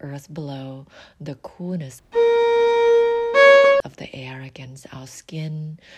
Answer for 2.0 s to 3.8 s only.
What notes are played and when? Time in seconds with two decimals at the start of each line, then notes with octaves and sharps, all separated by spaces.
2.14 A#4
3.35 C#5